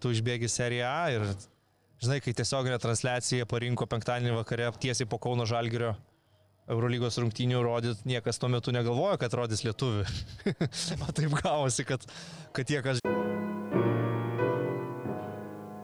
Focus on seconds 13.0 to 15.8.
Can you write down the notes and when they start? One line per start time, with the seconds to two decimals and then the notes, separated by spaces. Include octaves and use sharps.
13.05 G#2 F3 G#3 B4
13.72 A#2 F#3 A3 D4
14.38 C3 F3 A3 D4 B4
15.05 G#2 D#3 G#3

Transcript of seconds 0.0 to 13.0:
tu išbėgi seriją A ir, žinai, kai tiesioginė transliacija parinko penktadienį vakare tiesiai po Kauno Žalgirio Eurolygos rungtynių rodyt, niekas tuo metu negalvojo, kad rodys lietuvių. o taip gavosi, kad, kad tie, kas